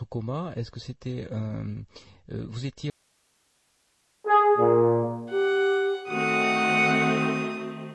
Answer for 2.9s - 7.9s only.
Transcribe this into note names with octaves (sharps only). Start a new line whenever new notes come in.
G#4
A#2
G4 F#5
D#3 A3 C4 F#4 F#5 D#6